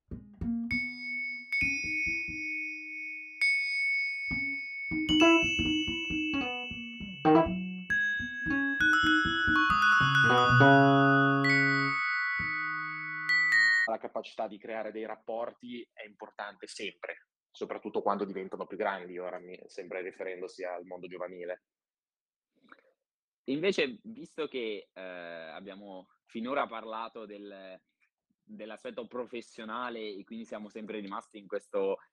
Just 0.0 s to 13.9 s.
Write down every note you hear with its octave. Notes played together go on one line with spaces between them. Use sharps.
G#3
A#3
B3 C#7
C#7
C#4 D#7
D#4
E4
D#4
C#7
C#4
D#4
D#4 F#7
E4 E7
E4
E4
D#4
E4
D#4
C#4
B3
A#3
G#3
C#3
D#3
E3
F#3
G#3 G#6
B3
D#4
C#4
D#4 F#6
E6
D#4 F#6
E4
D#4
C#6
G#3 D#6
F#6
E6
C#3
F#6
A#2
B2
D#6
B2
C#3
B6
C#7
D#3
B6
A#6